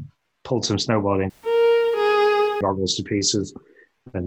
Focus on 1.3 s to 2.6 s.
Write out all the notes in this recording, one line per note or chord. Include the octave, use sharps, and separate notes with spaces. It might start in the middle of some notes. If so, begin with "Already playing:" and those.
A#4
G#4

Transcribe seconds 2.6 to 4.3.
goggles to pieces and